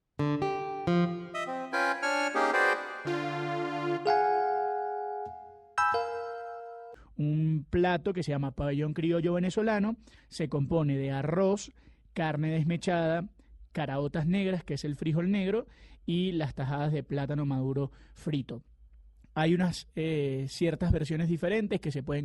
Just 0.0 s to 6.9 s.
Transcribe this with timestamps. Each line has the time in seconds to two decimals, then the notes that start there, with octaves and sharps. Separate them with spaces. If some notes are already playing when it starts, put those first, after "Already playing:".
0.19 D3
0.42 G4
0.87 F3
1.34 D#5 E5
1.47 C4
1.73 C#4 F4 B4 G5 G#5
2.03 D4 C#5 G#5 F6
2.35 A#3 C#4 D#4 G4 G#4
2.53 F#4 G#4 B4 C5 D5 G5
3.05 D3 F4
4.06 G#4 F5 F#5 G#5
5.78 G#5 B5 E6 G6
5.94 A#4 F5